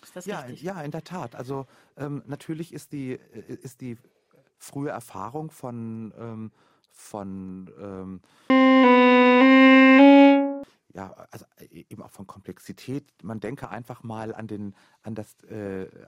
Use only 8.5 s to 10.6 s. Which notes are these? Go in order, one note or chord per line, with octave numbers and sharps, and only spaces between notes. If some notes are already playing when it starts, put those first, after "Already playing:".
Already playing: C4
B3
C4
C#4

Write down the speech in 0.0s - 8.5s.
Ist das ja, richtig? Ja, in der Tat. Also ähm, natürlich ist die, äh, ist die frühe Erfahrung von, ähm, von ähm,